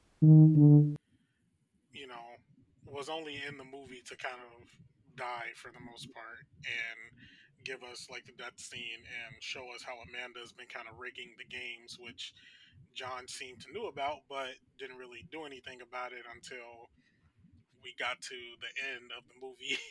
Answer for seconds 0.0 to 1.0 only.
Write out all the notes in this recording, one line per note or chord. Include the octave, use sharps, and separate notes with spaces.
D#3
D3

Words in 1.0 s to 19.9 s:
you know, was only in the movie to kind of die for the most part and give us like the death scene and show us how Amanda's been kind of rigging the games, which John seemed to knew about, but didn't really do anything about it until we got to the end of the movie.